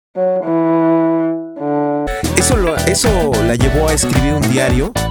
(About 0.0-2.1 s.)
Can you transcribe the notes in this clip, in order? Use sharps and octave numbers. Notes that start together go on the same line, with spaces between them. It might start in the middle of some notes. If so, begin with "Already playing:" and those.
F#3
E3
D3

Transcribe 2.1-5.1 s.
Eso, eso la llevó a escribir un diario